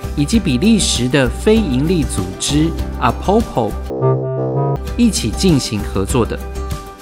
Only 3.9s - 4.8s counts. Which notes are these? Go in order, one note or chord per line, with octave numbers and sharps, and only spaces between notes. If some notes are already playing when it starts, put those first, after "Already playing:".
Already playing: C2
C3
C3
C2
C#3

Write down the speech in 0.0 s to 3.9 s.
以及比利时的非营利组织 APOPO